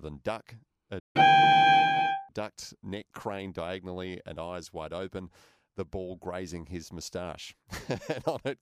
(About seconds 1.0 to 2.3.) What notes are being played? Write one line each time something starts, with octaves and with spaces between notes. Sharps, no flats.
G5 G#5